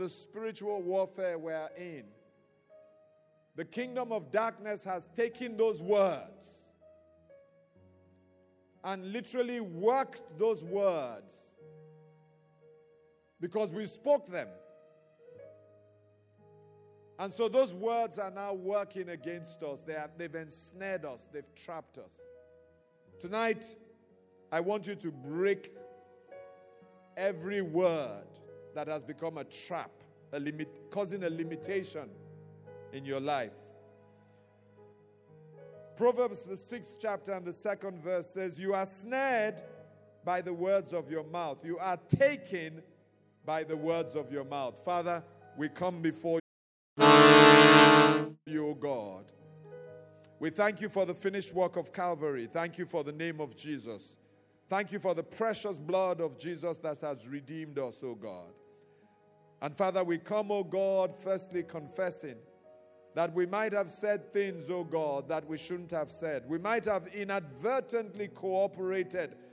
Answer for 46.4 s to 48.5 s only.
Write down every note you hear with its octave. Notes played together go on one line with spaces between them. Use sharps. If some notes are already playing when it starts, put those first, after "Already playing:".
D3 D#3 A3